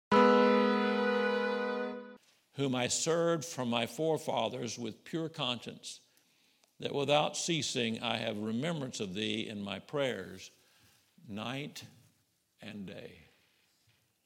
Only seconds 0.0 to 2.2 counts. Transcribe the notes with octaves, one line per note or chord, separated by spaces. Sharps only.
G#3 B3 A#4 B4 B5 E6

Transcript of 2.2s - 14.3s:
whom I served from my forefathers with pure conscience, that without ceasing I have remembrance of thee in my prayers night and day.